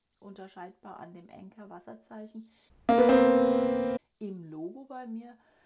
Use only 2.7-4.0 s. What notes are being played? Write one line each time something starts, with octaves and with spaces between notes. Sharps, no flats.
A#3
B3
C4